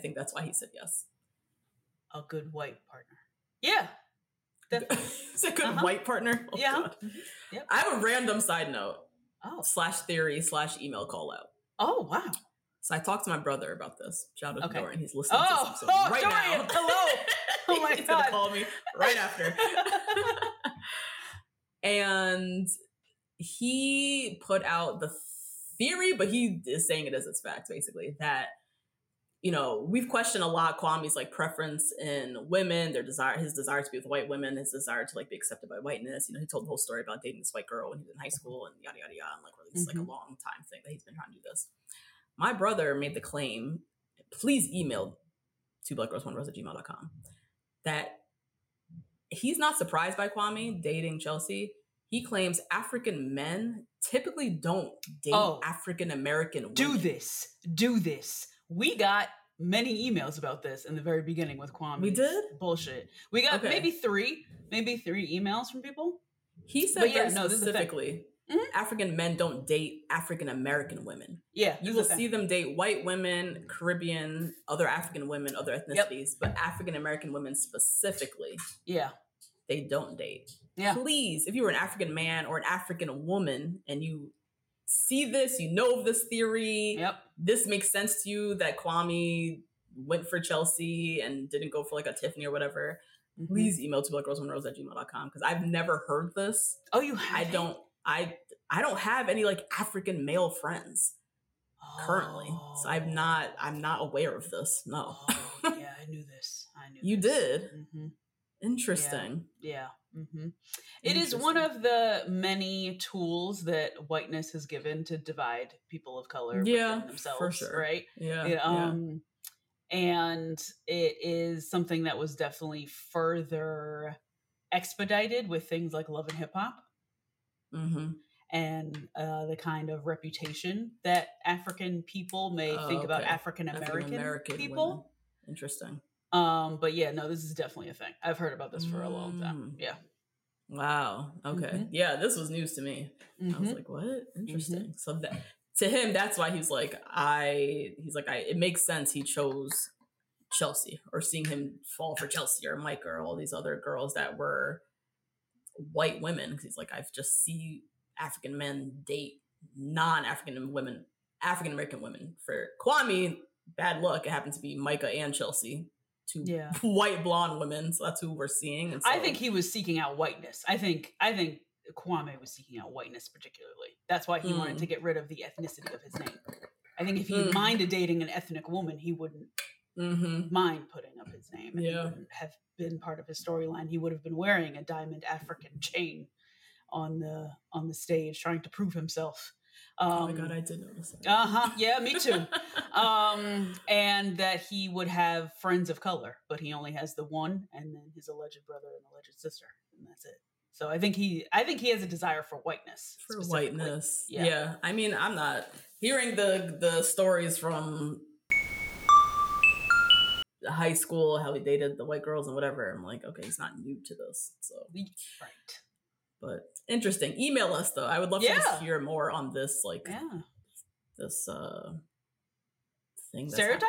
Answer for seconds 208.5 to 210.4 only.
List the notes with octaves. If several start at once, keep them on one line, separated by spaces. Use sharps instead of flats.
C#7
D6
E7
F6
F#7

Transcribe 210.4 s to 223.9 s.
high school, how he dated the white girls and whatever. I'm like, okay, he's not new to this. So, Right. but interesting. Email us though. I would love to Yeah. just hear more on this, like Yeah. This uh thing. That's Stereotype?